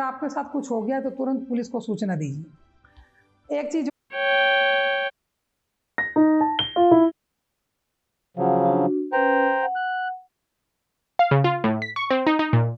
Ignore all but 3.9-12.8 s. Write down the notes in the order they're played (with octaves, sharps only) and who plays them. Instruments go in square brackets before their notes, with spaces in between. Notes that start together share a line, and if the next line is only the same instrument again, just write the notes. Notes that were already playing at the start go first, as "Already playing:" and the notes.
[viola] C#5 G5
[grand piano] A#6
D#4
A5
G7
F4
E4
[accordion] C#3 F3 F#3 [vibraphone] F5 F#5
[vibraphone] D4 F#4
[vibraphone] C#4 B4 [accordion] C5 G5 A#5
[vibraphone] F#5
[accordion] F#6
[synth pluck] F5
C#3
F4
A2
B6
C#6
C4
D#4
D#4
A#2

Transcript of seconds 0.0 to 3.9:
आपके साथ कुछ हो गया तो तुरंत पुलिस को सूचना दीजिए। एक चीज़